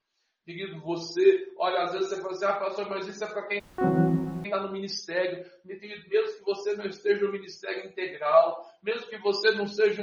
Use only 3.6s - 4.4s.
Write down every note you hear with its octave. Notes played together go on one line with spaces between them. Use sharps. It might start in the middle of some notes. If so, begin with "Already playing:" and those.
E3 F#3 C4 F#4